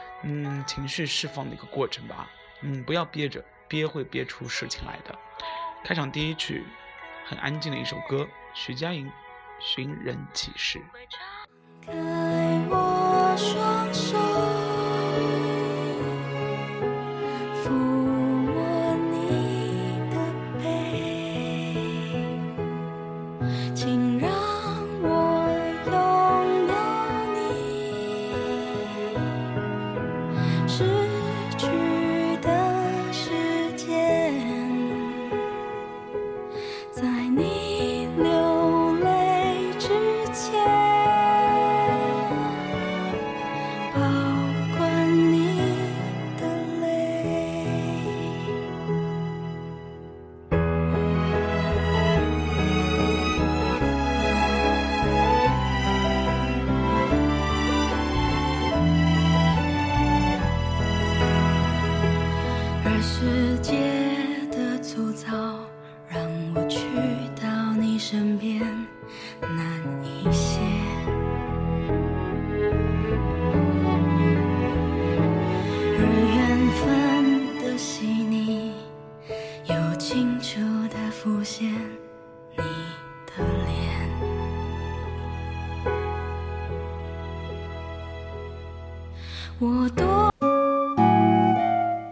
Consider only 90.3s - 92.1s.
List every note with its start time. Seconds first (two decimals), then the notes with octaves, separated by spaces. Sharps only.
90.42 C#4 C#5 D6
90.97 A2 F#3 E4 F#5 G#5
91.56 D5 D#5 F5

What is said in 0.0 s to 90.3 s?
嗯情绪释放的一个过程吧。嗯，不要憋着，憋会憋出事情来的。开场第一曲，很安静的一首歌，徐佳莹《寻人启事》。开我双我多